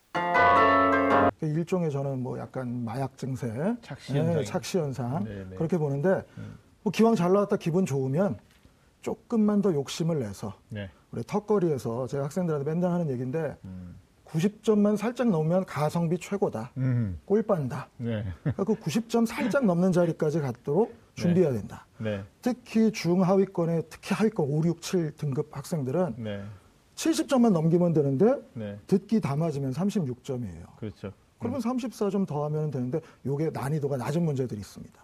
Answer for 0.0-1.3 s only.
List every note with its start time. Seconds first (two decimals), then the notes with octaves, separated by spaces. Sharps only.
0.15 F3 F5
0.34 F#2 B4
0.55 A4 E5 A#5
0.92 C5
1.10 G2 C#3 A#3 D#4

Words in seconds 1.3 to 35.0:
그러니까 일종의 저는 뭐 약간 마약 증세, 착시 현상이. 착시 현상 네, 네. 그렇게 보는데, 뭐 기왕 잘 나왔다 기분 좋으면 조금만 더 욕심을 내서 네. 우리 턱걸이에서 제가 학생들한테 맨날 하는 얘기인데, 음. 90점만 살짝 넘으면 가성비 최고다. 음. 꼴빤다. 네. 그러니까 그 90점 살짝 넘는 자리까지 갔도록 준비해야 된다. 네. 특히 중하위권에 특히 하위권 5, 6, 7 등급 학생들은 네. 70점만 넘기면 되는데 네. 듣기 다 맞으면 36점이에요. 그렇죠. 그러면 34점 더 하면 되는데 요게 난이도가 낮은 문제들이 있습니다.